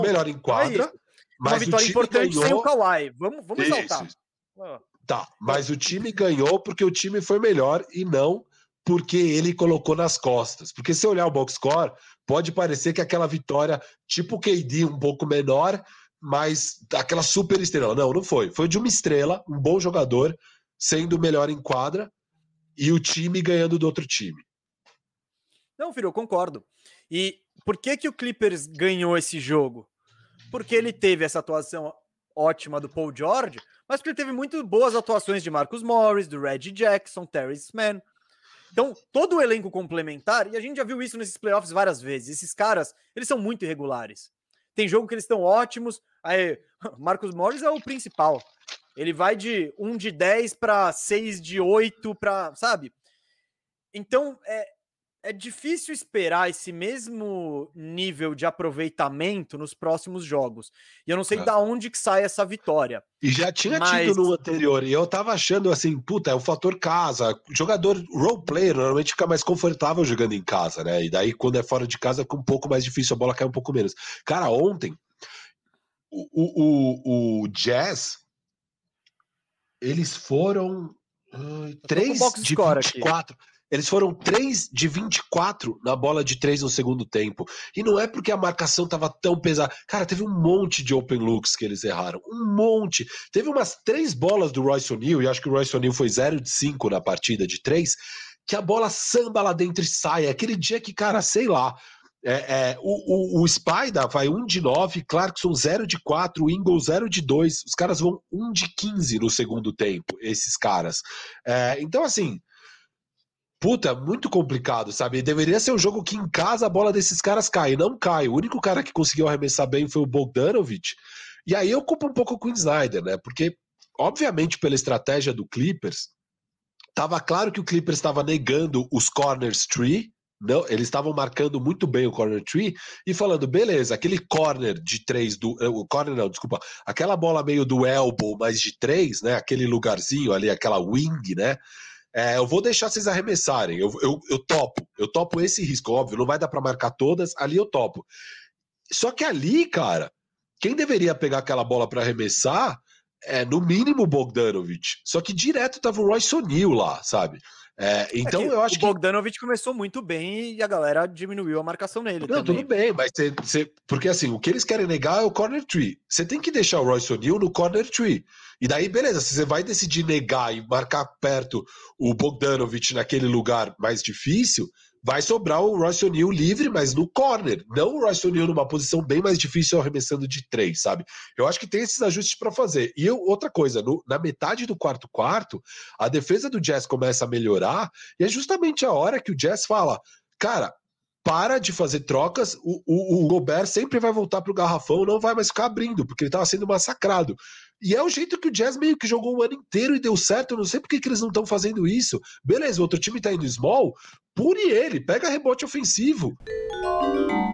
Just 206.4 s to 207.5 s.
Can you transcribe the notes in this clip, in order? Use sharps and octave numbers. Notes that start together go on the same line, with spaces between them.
A4 B4
F#4 G#5
D#5 F5 C6 C#6
C#4 D4 G4 B4
D#4 F4 D5
G3 A3 F#5 A5 A#5